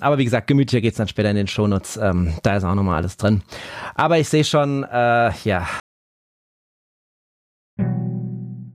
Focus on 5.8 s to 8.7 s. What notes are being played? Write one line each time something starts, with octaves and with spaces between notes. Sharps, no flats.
B2 E3 F#3 G3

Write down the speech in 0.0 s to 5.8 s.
Aber wie gesagt, gemütlicher geht's dann später in den Shownotes, ähm, da ist auch nochmal alles drin. Aber ich sehe schon, äh, ja,